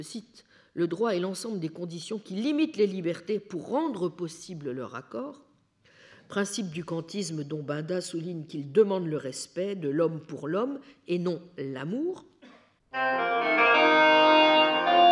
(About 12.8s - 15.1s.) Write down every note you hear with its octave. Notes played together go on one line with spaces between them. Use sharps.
C3 C4
F2
A#3
F2
D#3 A3
C3 A#3
F2 D#4
D#3
C3
F2
D#3
F2
F2
A2 F4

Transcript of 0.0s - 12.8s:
cite, le droit est l'ensemble des conditions qui limitent les libertés pour rendre possible leur accord, principe du kantisme dont Banda souligne qu'il demande le respect de l'homme pour l'homme et non l'amour,